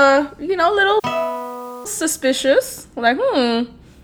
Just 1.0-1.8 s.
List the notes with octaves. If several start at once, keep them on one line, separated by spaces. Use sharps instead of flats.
B3 E5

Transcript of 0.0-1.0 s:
of, you know, a little